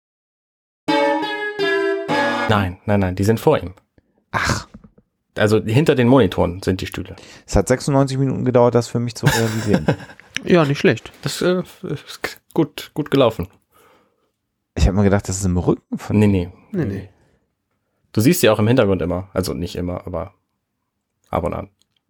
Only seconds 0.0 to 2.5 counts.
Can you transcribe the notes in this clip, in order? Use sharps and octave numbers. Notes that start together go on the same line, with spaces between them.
C#4 D#4 A4
G#4
E4 G4
A2 A#3 C#4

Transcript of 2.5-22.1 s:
Nein, nein, nein, die sind vor ihm. Ach, Also hinter den Monitoren sind die Stühle. es hat 96 Minuten gedauert, das für mich zu realisieren. Ja, nicht schlecht. Das äh, ist gut, gut gelaufen. ich habe mir gedacht, das ist im Rücken von Nee, nee. Nee, nee. Du siehst sie auch im Hintergrund immer. Also nicht immer, aber ab und an.